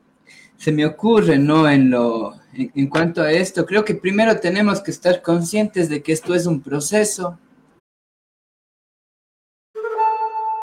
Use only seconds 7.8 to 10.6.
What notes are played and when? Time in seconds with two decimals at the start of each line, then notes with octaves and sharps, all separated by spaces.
9.75 A4
9.82 A#4
9.90 A4
9.97 A5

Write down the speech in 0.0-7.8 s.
se me ocurre, ¿no? En lo, en, cuanto a esto, creo que primero tenemos que estar conscientes de que esto es un proceso,